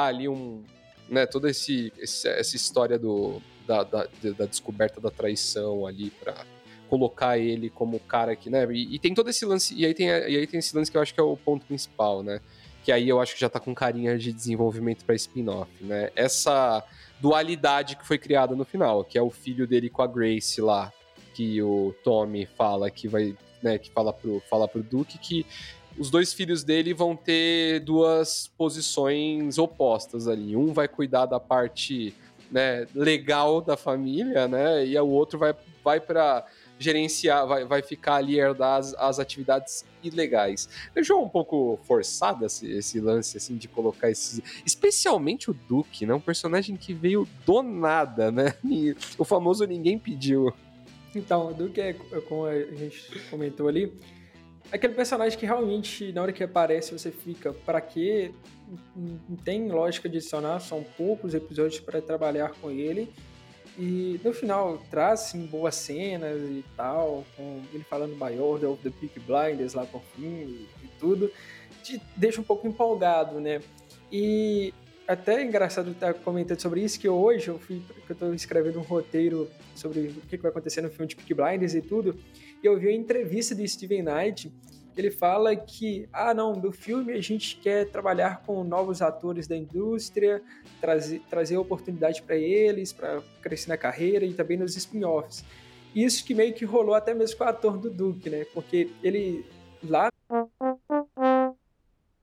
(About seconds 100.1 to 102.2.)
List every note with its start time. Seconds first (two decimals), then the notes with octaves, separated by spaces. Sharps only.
100.32 A#3
100.61 C4
100.90 D4
101.20 C4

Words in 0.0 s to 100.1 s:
ali um. Né, toda esse, esse- essa história do, da, da, da descoberta da traição ali pra colocar ele como o cara que, né? E, e tem todo esse lance, e aí tem, e aí tem esse lance que eu acho que é o ponto principal, né? Que aí eu acho que já tá com carinha de desenvolvimento pra spin-off, né? Essa dualidade que foi criada no final, que é o filho dele com a Grace lá, que o Tommy fala que vai, né, que fala pro, fala pro Duke que os dois filhos dele vão ter duas posições opostas ali. Um vai cuidar da parte né, legal da família, né? E o outro vai, vai para gerenciar, vai, vai ficar ali herdar as, as atividades ilegais. Deixou um pouco forçado esse, esse lance assim de colocar esses, especialmente o Duke, né? Um personagem que veio do nada, né? E o famoso ninguém pediu. Então, o Duke é, é como a gente comentou ali, aquele personagem que realmente, na hora que aparece, você fica, para quê? Não tem lógica de adicionar, são poucos episódios para trabalhar com ele. E no final traz sim, boas cenas e tal, com ele falando by order of the Peak Blinders lá por fim e, e tudo, te deixa um pouco empolgado, né? E até é engraçado estar comentando sobre isso, que hoje eu fui, que eu tô escrevendo um roteiro sobre o que vai acontecer no filme de Peak Blinders e tudo, e eu vi uma entrevista de Steven Knight, ele fala que, ah não, no filme a gente quer trabalhar com novos atores da indústria, trazer, trazer oportunidade para eles, para crescer na carreira e também nos spin-offs. Isso que meio que rolou até mesmo com o ator do Duke, né? Porque ele, lá